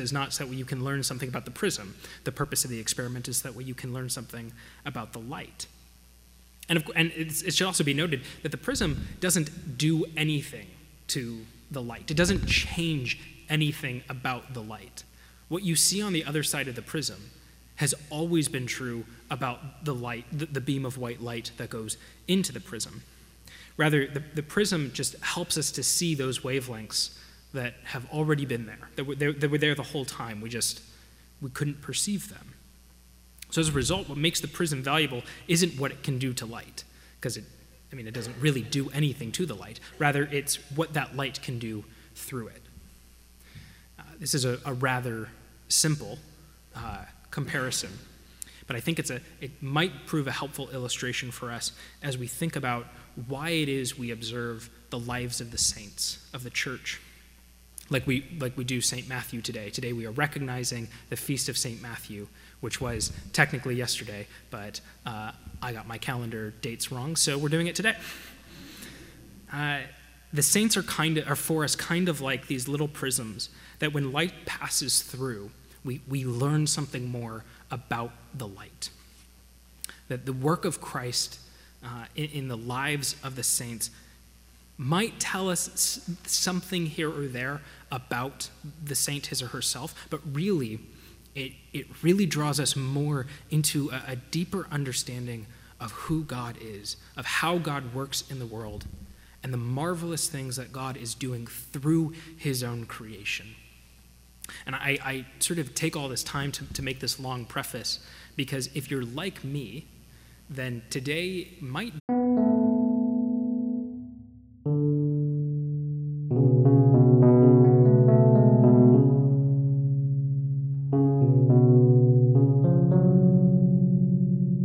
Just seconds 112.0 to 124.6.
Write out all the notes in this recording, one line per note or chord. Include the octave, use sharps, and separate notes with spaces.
B3
A3
D3
B2
C#3
C#3
B2
B2
C#3
B3
A3
A3
G#3
B2
C#3
C#3
B2
B2
C#3
F3
F#3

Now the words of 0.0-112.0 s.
is not so that you can learn something about the prism. The purpose of the experiment is that way you can learn something about the light. And, of, and it should also be noted that the prism doesn't do anything to the light, it doesn't change anything about the light. What you see on the other side of the prism has always been true about the light, the, the beam of white light that goes into the prism. Rather, the, the prism just helps us to see those wavelengths that have already been there, that were, that were there the whole time. We just we couldn't perceive them. So as a result, what makes the prism valuable isn't what it can do to light, because it, I mean, it doesn't really do anything to the light. Rather, it's what that light can do through it. Uh, this is a, a rather simple uh, comparison. But I think it's a, it might prove a helpful illustration for us as we think about why it is we observe the lives of the saints of the church. Like we, like we do St. Matthew today. Today we are recognizing the feast of St. Matthew, which was technically yesterday, but uh, I got my calendar dates wrong, so we're doing it today. Uh, the saints are kind of are for us kind of like these little prisms that when light passes through, we, we learn something more about the light. That the work of Christ uh, in, in the lives of the saints might tell us something here or there about the saint, his or herself, but really, it, it really draws us more into a, a deeper understanding of who God is, of how God works in the world, and the marvelous things that God is doing through his own creation. And I, I sort of take all this time to, to make this long preface because if you're like me, then today might